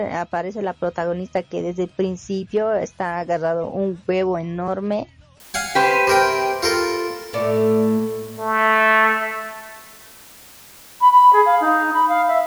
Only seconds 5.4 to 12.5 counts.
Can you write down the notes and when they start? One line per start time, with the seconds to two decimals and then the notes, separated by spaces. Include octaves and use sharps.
5.54 F5 F#5 G#5
5.75 G4 B4 C5
6.07 C3 A#4 G5
6.63 F4 A4 A#4
7.33 A2 A3 D5
8.39 A3
11.01 B5
11.12 B5
11.33 G#4
11.46 F5
11.61 D#4
11.93 B5
12.08 F5
12.28 E5